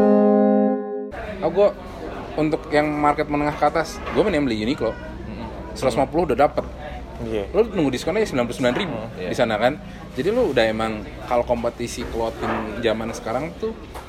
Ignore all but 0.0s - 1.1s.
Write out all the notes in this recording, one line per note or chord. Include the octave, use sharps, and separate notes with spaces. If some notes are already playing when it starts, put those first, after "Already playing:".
Already playing: G#3 C4